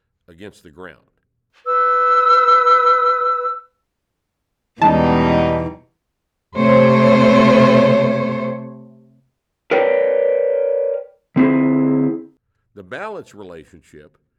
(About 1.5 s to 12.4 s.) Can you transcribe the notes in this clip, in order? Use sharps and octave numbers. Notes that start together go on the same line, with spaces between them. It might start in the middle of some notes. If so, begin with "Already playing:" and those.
B4 E6
E2 B2 E3 G3 G#3 C#4 D#4 A5
C3 A3 C5 C#5
A#4 B4 C#5 D5 G5
D3 C4 E4 G#4